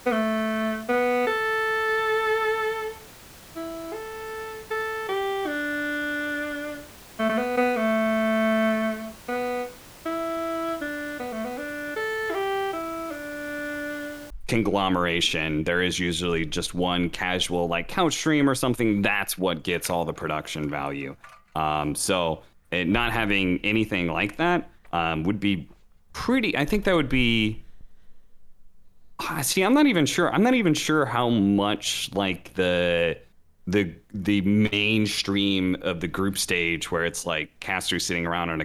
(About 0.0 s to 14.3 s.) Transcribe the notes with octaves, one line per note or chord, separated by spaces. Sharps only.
B3
A3
B3
A4
E4
A4
A4
G4
D4
A3
A3
B3
B3
A3
B3
E4
D4
B3
A3
B3
D4
A4
E4
G4
E4
D4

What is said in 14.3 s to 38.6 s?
conglomeration. There is usually just one casual like couch stream or something. That's what gets all the production value. Um, so it, not having anything like that um, would be pretty. I think that would be. Uh, see, I'm not even sure. I'm not even sure how much like the the the mainstream of the group stage where it's like casters sitting around on a